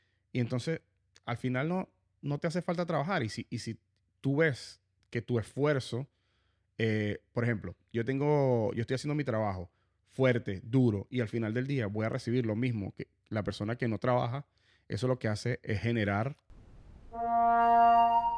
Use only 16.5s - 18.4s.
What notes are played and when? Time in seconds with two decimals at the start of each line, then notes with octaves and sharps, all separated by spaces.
17.14 A#3
17.57 A#5